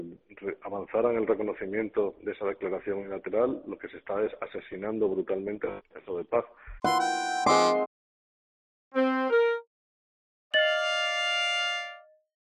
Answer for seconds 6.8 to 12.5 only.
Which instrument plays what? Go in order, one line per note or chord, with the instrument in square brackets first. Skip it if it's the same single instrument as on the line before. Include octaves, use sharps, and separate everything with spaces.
[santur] E4 F4 [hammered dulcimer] F#5 [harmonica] C6
[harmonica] G5
[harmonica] F3 D6 [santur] G#3 C4 D#5 [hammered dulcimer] C6
[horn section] C4
A#4
[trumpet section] D5 F5 [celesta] D#5 A6 F#7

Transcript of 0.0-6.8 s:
si se avanzara en el reconocimiento de esa declaración unilateral, lo que se está es asesinando brutalmente el proceso de paz,